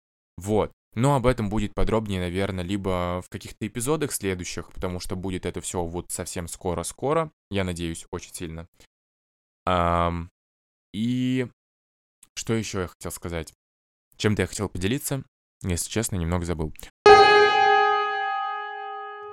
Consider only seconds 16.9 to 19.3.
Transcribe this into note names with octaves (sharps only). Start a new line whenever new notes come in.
G#4 G5